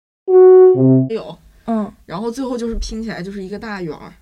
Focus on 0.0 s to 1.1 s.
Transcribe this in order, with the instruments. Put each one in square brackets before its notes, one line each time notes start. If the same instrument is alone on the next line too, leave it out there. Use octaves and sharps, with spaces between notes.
[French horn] F#4
C3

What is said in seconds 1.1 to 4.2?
有，嗯，然后最后就是拼起来就是一个大圆儿。